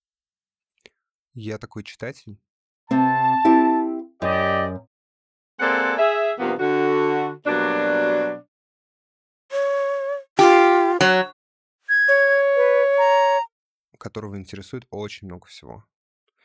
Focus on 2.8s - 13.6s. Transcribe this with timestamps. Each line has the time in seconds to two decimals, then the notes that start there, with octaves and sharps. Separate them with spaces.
2.91 C3 C4 A5
3.45 C4 E4 G4
4.22 F#2 G4 D5 D#5
5.60 G#3 A#3 C4 A4 D5 F#5
5.98 G#4 E5
6.39 G2 C3 F3 A#3 B3
6.59 D3 F#4
7.46 B2 F#3 G3 A#3 D4
9.52 C#5
10.39 F4 G4
11.01 F#3 C#5
11.89 G#6
12.08 C#5
12.56 B4
12.98 A#5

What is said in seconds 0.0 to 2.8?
я такой читатель,